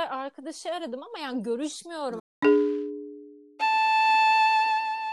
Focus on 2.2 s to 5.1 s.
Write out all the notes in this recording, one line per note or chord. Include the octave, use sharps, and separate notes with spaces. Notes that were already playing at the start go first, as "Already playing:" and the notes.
D4 G#4
A5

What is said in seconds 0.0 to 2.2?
arkadaşı aradım ama yani görüşmüyorum